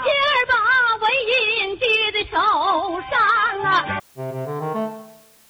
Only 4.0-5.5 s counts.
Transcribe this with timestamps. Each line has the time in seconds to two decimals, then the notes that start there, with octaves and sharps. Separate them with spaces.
4.18 C3
4.32 C3
4.46 D3
4.61 D#3
4.74 A3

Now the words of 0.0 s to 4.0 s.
今儿把文银接在手上啊，